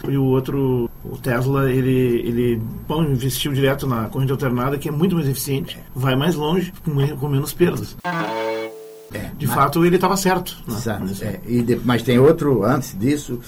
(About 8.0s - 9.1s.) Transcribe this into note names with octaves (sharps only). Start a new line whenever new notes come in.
F3
E3
G#2
A2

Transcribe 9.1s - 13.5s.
É, de mas... fato, ele estava certo. Né? Exato. É, de, mas tem outro antes disso.